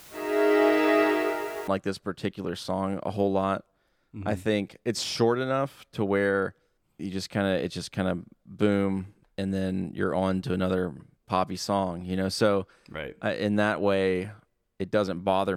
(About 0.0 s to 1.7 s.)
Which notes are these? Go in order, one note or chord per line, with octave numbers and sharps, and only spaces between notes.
D#4 F#4 G#4 A#4 E5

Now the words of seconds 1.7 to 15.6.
like this particular song a whole lot, Mm-hmm. I think it's short enough to where you just kind of it just kind of boom, and then you're on to another poppy song. You know, so Right. uh, in that way, it doesn't bother